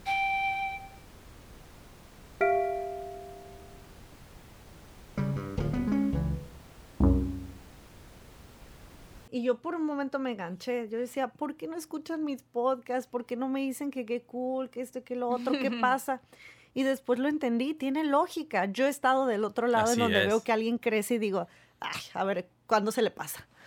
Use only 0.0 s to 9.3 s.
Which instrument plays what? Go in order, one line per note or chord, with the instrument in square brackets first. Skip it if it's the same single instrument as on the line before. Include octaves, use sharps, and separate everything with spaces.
[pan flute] G5
[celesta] G4 E5 F5 F6 B6 D7
[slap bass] C#3 G3
G2
D1 F3
D#1 B3
G#3 C#4
C#2 E3
[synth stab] C2 F#2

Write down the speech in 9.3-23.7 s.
Y yo por un momento me enganché. Yo decía, ¿por qué no escuchan mis podcasts? ¿Por qué no me dicen que qué cool, que esto, que lo otro, qué pasa? Y después lo entendí, tiene lógica. Yo he estado del otro lado en donde veo que alguien crece y digo, ay, a ver, ¿cuándo se le pasa?